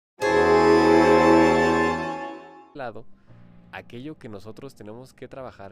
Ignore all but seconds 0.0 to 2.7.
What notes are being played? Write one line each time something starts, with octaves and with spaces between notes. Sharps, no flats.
E2 C#4 E4 F#4 G#4 C5 A5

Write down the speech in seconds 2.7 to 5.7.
lado aquello que nosotros tenemos que trabajar